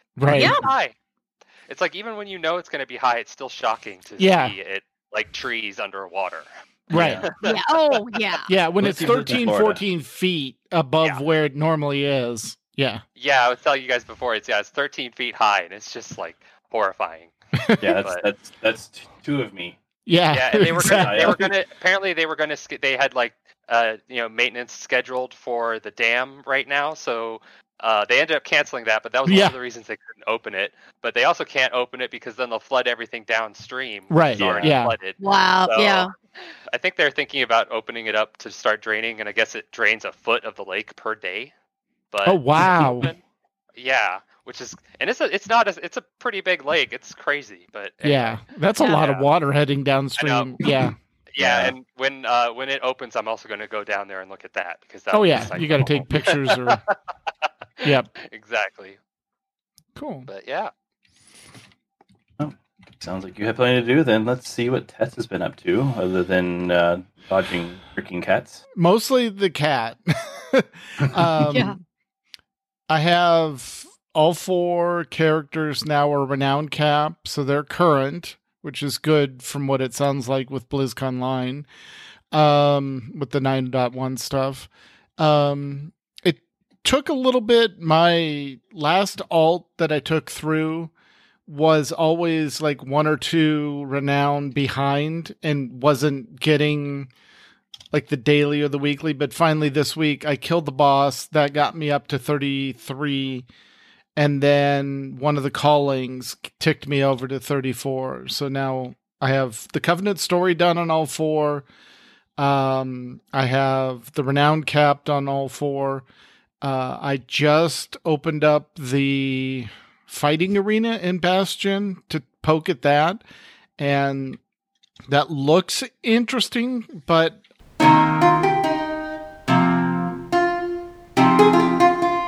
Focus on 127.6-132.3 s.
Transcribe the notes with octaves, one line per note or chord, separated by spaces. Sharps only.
C3 D#3 A#3 D#4 C#5
F4
G4
D#4
C3 F3 A#3
F4
C3 F3 C4 D#4 G4
G#4
F4
G4
F4
F4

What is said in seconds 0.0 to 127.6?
Right. Yeah. high. It's like even when you know it's going to be high, it's still shocking to Yeah. see it like trees underwater. Right. Yeah. Yeah. Oh, yeah. Yeah, when Let's it's see 13, 14 feet above Yeah. where it normally is. Yeah. Yeah, I was telling you guys before. It's yeah, it's 13 feet high, and it's just like horrifying. Yeah, that's But- that's that's t- two of me. Yeah. Yeah, and they were gonna, exactly. they were gonna apparently they were gonna sk- they had like uh you know maintenance scheduled for the dam right now, so uh they ended up canceling that. But that was one of the reasons they couldn't open it. But they also can't open it because then they'll flood everything downstream. Right, is already yeah. flooded. Wow. So, yeah. I think they're thinking about opening it up to start draining, and I guess it drains a foot of the lake per day. But Oh, wow. yeah, which is and it's a it's not a it's a pretty big lake. It's crazy, but Yeah. That's a Yeah. lot of water heading downstream. Yeah. yeah. Yeah. And when uh when it opens, I'm also going to go down there and look at that because that Oh, yeah. sight You got to take pictures or. Yep. exactly. Cool. But yeah, Sounds like you have plenty to do. Then let's see what Tess has been up to, other than uh, dodging freaking cats. Mostly the cat. um, Yeah. I have all four characters now are renowned cap, so they're current, which is good from what it sounds like with BlizzCon line, um, with the 9.1 stuff. Um, it took a little bit. My last alt that I took through was always like one or two renown behind and wasn't getting like the daily or the weekly. But finally, this week, I killed the boss. That got me up to 33. And then one of the callings ticked me over to 34. So now I have the Covenant story done on all four. Um, I have the Renowned capped on all four. Uh, I just opened up the fighting arena in Bastion to poke at that. And that looks interesting, but